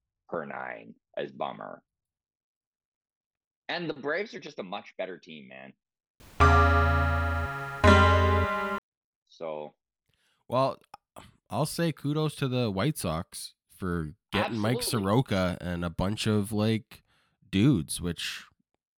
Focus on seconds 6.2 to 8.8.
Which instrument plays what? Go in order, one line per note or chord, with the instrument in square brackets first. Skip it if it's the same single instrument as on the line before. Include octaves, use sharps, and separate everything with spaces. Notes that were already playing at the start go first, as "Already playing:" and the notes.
[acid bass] E2 [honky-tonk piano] C#3 D6
[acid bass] F2 [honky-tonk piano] G3 G#3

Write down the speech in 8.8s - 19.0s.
So Well, I'll say kudos to the White Sox for getting Mike Soroka and a bunch of like dudes, which